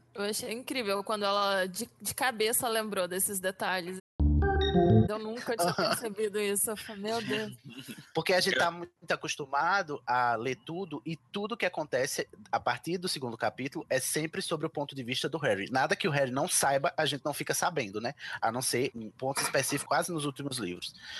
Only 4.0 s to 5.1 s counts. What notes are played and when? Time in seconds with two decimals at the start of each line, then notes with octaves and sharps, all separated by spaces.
4.20 D2
4.42 G4
4.61 A#6
4.74 F3
4.90 A2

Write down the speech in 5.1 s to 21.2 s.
Eu nunca tinha percebido isso. Eu falei, meu Deus. Porque a gente tá muito acostumado a ler tudo e tudo que acontece a partir do segundo capítulo é sempre sobre o ponto de vista do Harry. Nada que o Harry não saiba, a gente não fica sabendo, né? A não ser em pontos específicos quase nos últimos livros.